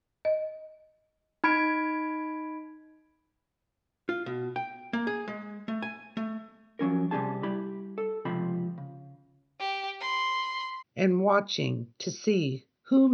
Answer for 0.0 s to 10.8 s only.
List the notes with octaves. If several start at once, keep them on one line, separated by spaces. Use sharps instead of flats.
D#5
D#4 B5 G#6 D7
F4
B2
G5
A#3
G#4
G#3
A3
G#5
A3
F3 F#3 C#4 A#4
C2 C3 G3 C#4 G#4 A5
G3 E4 G4 B5
A4
C#2 C3 F3 B5
C#3
G4
B5 C6